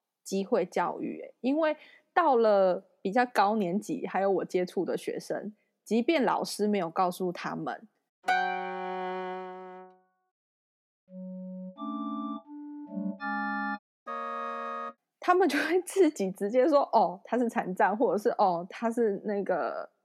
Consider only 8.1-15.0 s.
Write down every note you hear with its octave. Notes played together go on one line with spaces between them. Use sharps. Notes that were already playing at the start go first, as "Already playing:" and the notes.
F#3 F#5 G5
F#3
A3 C#4 D4 D6
D4
F#3 G3 A3 D4
G#3 C#4 G#5 D6 F6 A6
A#3 C#5 D#5 D#6